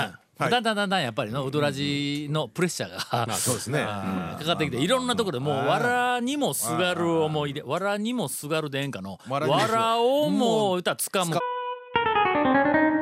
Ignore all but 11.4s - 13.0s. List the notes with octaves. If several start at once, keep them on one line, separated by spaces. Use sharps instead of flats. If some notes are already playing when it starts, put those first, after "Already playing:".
Already playing: B4
A#4
A4
G#4
F#4
D4
C4
C#4
D4
D#4